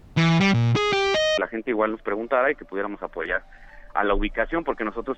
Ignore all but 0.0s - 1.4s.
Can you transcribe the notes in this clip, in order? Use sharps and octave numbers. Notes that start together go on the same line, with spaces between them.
E3
G3
A#2
G#4
G4
D#5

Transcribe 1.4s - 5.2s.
la gente igual nos preguntara y que pudiéramos apoyar a la ubicación porque nosotros